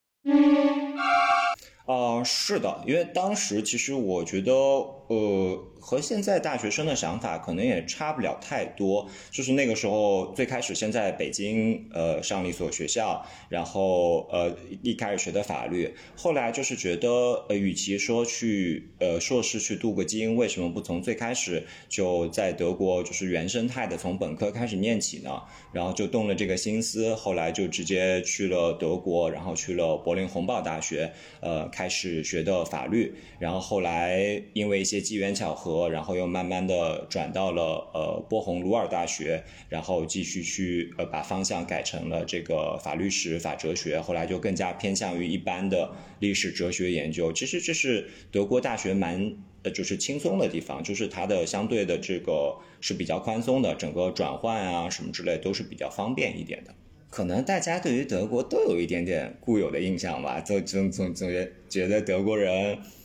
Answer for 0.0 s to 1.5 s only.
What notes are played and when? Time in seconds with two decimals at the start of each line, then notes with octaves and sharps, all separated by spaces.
0.24 C#4 D4
0.94 F5 G5 C#6 D6 E6 F6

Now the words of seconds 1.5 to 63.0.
啊，是的，因为当时其实我觉得，呃。和现在大学生的想法可能也差不了太多，就是那个时候最开始先在北京呃上了一所学校，然后呃一开始学的法律，后来就是觉得呃与其说去呃硕士去镀个金，为什么不从最开始就在德国就是原生态的从本科开始念起呢？然后就动了这个心思，后来就直接去了德国，然后去了柏林洪堡大学，呃开始学的法律，然后后来因为一些机缘巧合。然后又慢慢的转到了呃波鸿鲁尔大学，然后继续去呃把方向改成了这个法律史、法哲学，后来就更加偏向于一般的历史哲学研究。其实这是德国大学蛮呃就是轻松的地方，就是它的相对的这个是比较宽松的，整个转换啊什么之类都是比较方便一点的。可能大家对于德国都有一点点固有的印象吧，总总总总觉觉得德国人。